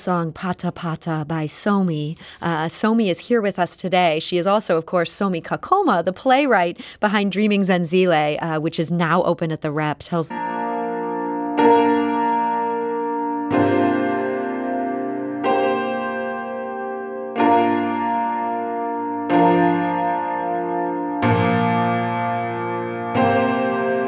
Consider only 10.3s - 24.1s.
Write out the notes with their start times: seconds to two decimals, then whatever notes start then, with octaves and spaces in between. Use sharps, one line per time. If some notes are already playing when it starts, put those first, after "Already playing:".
Already playing: F3 A#3 D4 A#4
11.58 A#3 D4 A#4
13.51 C3 A#3 D4 F4 C5
15.44 A#3 G4 C5
17.36 A#3 D4 F4 A#4
19.30 F3 D4 F4 A#4
21.22 A#2 F3 A#3
23.15 C3 A#3 G4 C5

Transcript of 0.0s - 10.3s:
song Pata Pata by Somi. Uh, Somi is here with us today. She is also, of course, Somi Kakoma, the playwright behind Dreaming Zenzile, uh, which is now open at the Rep, tells